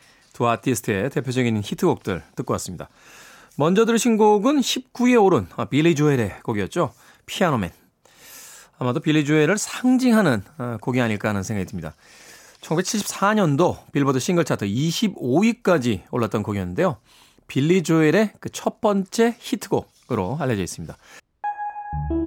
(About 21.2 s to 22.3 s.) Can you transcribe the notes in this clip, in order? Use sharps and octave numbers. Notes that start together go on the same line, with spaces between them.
G#5
G#5
D2
E4